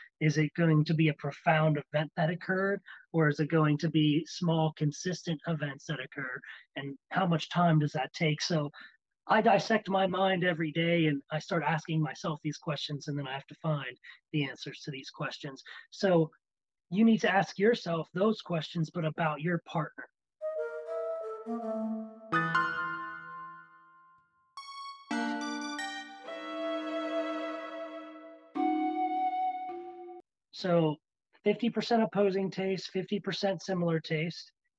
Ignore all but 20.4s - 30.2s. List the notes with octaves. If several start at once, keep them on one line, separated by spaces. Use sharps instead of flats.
D#5
A#4
E5
A4
A#3
A3
E3 D#6 F#6 A6
C6 F6 F#6
C#6
A#3 D4 F#6
D6
D6
G5 A#6
D#4 B4 C#5 E5
C#4 D#4 F4 F#5
F4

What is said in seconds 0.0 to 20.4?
Is it going to be a profound event that occurred, or is it going to be small, consistent events that occur? And how much time does that take? So I dissect my mind every day and I start asking myself these questions, and then I have to find the answers to these questions. So you need to ask yourself those questions, but about your partner.